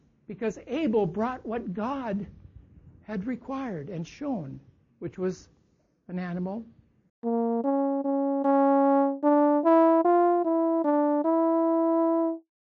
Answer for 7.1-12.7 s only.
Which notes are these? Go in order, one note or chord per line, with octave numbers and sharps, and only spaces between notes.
A#3
C#4
C#4
C#4
D4
E4
F4
E4
D4
E4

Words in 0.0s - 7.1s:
Because Abel brought what God had required and shown, which was an animal